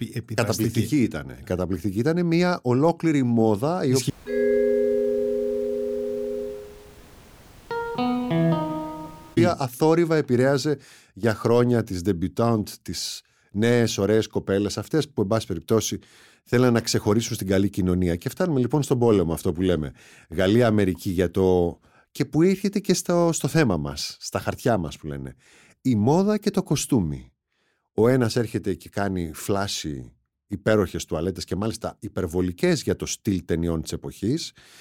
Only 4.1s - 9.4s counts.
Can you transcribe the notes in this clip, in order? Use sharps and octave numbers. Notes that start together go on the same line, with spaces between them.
B3 G#4 B4 C5
A#4
B3
E3
D#4